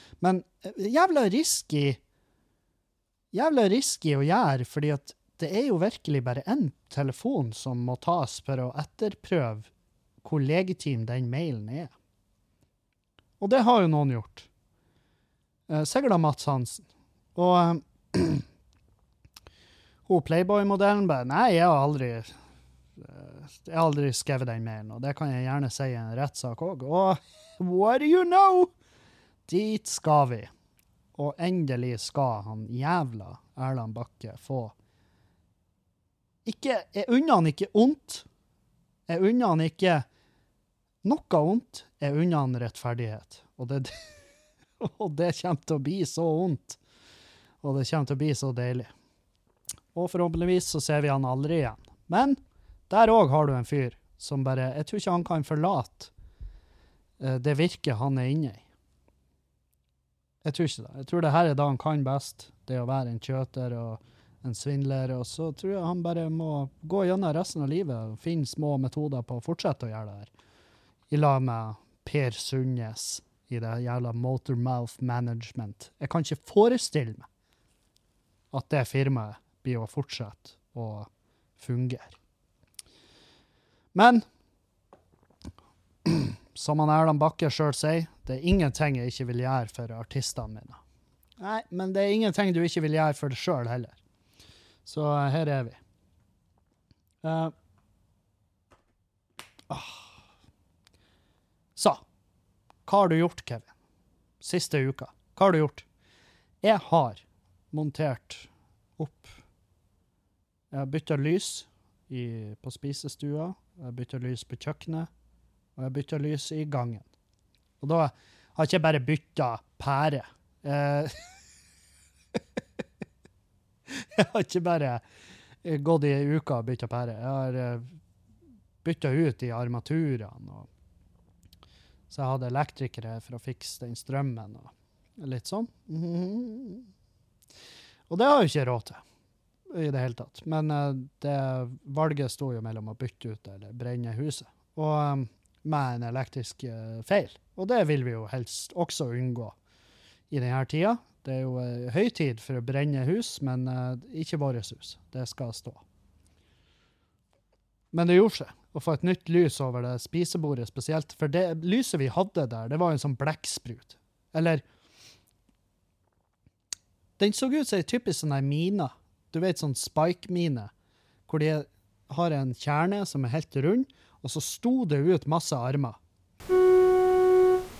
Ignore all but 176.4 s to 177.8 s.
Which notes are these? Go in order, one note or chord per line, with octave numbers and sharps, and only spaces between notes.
F#4